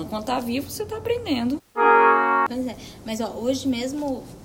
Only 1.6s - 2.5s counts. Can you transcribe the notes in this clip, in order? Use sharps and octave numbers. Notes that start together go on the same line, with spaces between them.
A#3 C#4 F#4 G#4 A#4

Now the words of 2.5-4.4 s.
Pois é. Mas ó, hoje mesmo